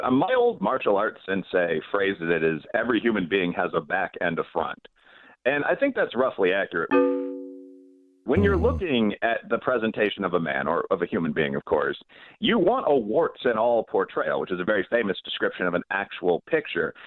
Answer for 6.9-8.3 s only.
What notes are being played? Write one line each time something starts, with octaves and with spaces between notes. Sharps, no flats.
C#4 F#4 B4